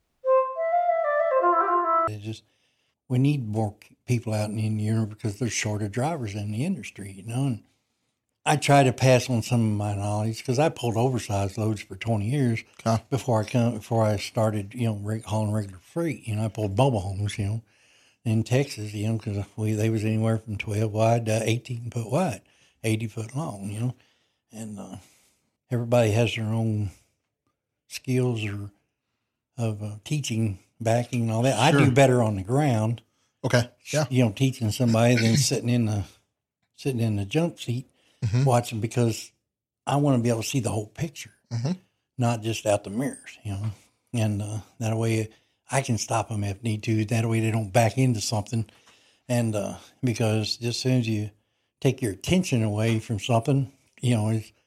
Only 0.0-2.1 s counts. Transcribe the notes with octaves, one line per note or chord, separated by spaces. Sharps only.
C5
E5
F5
E5
D5
E5
C5
F4
E4
G4
F4
E4